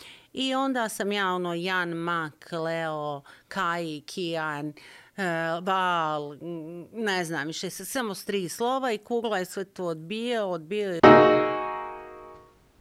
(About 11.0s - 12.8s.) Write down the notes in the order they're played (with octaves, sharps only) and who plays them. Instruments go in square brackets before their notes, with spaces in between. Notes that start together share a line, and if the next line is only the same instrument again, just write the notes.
[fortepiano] A#3 D#4 F#4 G#4 D#5 E6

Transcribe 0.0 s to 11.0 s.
I onda sam ja ono Jan, Mak, Leo, Kai, Kijan, e, Val, ne znam više, samo s tri slova i Kugla je sve to odbijao, odbijao i